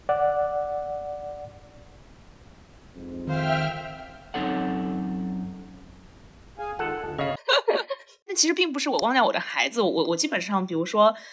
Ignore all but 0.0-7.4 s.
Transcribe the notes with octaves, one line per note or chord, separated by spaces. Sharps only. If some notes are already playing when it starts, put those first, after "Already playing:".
D5 F#5
F2 G#2
D#3 C5 E5 F5 G5 F6
F#2 C4 D#4 A4 C#5 F#5
G#4 F5 G#5
D#3 G#3 F4 A4 F#5
D2
C#3 D#5 F5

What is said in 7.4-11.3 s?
但其实并不是我忘掉我的孩子，我我基本上，比如说